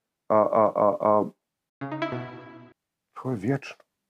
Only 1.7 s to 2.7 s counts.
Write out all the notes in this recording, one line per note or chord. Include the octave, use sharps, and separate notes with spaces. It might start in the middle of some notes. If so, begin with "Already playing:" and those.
C#3
D#4
E4
B2